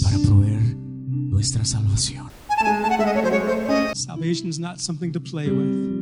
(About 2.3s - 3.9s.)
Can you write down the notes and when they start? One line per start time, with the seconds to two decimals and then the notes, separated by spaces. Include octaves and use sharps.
2.50 G#5
2.57 A5
2.60 A3
2.64 G#5
2.67 G#3
2.83 A3 A5
2.90 F#5
2.99 G#3 E5
3.06 D#5
3.15 A3 C#5
3.23 F#3 C5
3.31 G#3 C#5
3.47 A3 C5
3.65 C#5
3.68 C#4 D#5